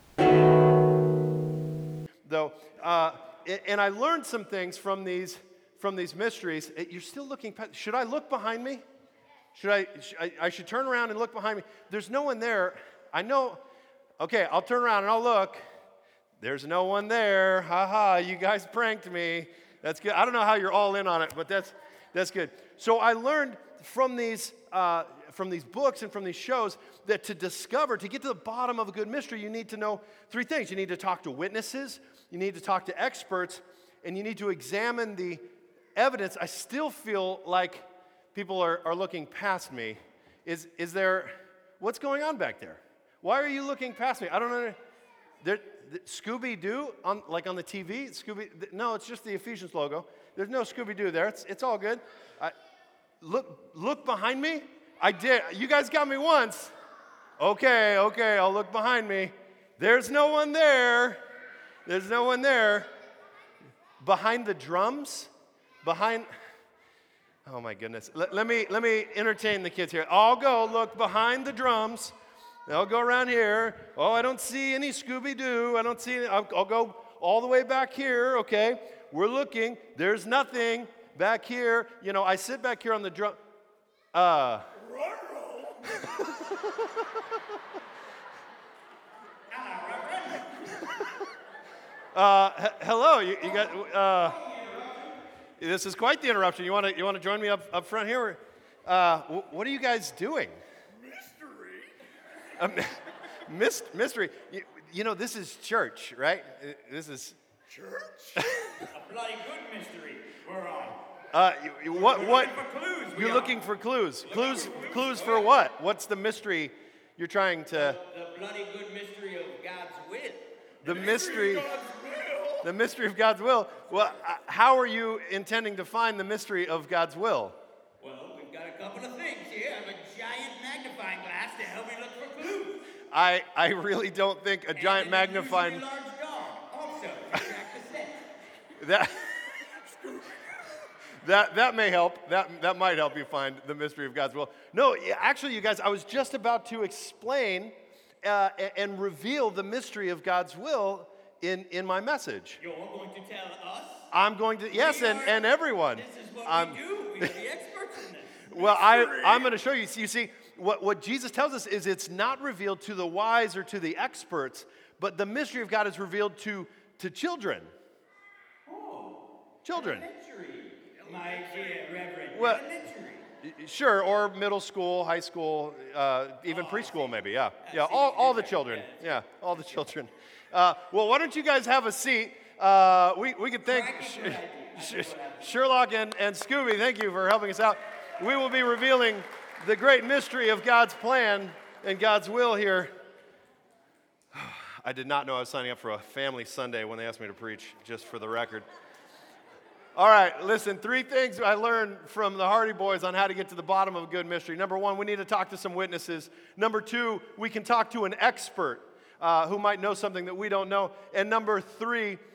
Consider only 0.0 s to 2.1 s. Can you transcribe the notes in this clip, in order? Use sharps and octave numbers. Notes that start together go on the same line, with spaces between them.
D#3 F#3 A3 B3